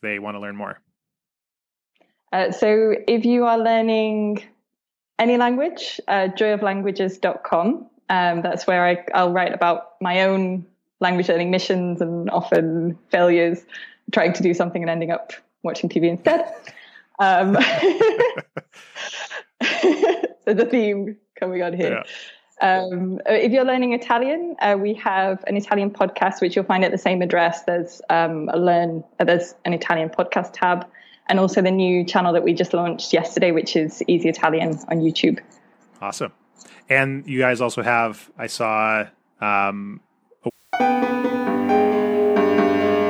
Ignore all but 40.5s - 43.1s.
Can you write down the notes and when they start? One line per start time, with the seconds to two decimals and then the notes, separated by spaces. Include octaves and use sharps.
40.73 F#5
40.80 B3 G5
41.02 B3
41.24 B3
41.47 G2
41.69 G#3 G5
41.92 G#3
42.14 G#3
42.36 G2
42.58 G2
42.81 G#3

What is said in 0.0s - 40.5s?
they want to learn more? Uh, so if you are learning any language, uh, joyoflanguages.com. Um, that's where I, I'll write about my own language learning missions and often failures, trying to do something and ending up watching TV instead. Um, so the theme coming on here. Yeah. Um, if you're learning Italian, uh, we have an Italian podcast, which you'll find at the same address. There's um, a learn. Uh, there's an Italian podcast tab, and also the new channel that we just launched yesterday, which is Easy Italian on YouTube. Awesome. And you guys also have, I saw um, a